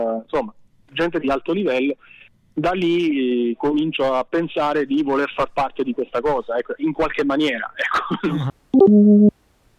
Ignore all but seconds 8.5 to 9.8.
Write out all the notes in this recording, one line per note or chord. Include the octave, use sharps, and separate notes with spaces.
C4
G4
G#3